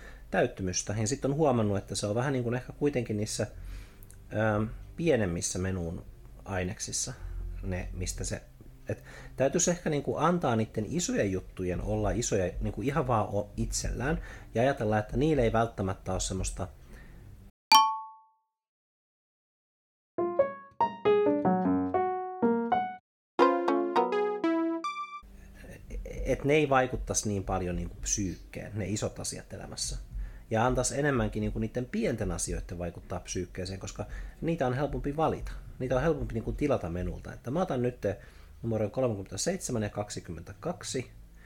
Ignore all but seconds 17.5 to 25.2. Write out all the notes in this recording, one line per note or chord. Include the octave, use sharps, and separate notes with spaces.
A5 C#6
F4
C#5
A#5
G#4
D4
F#3
F#2
F#4
A#3
F#5
C#4 F4 B4 C5
A3 C#4
F#3 B3 A#4
G#4
E4
D6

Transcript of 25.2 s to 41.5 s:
että ne ei vaikuttaisi niin paljon niin kuin psyykkeen, ne isot asiat elämässä. Ja antaisi enemmänkin niin kuin niiden pienten asioiden vaikuttaa psyykkeeseen, koska niitä on helpompi valita. Niitä on helpompi niin kuin tilata menulta. Että mä otan nyt numero 37 ja 22,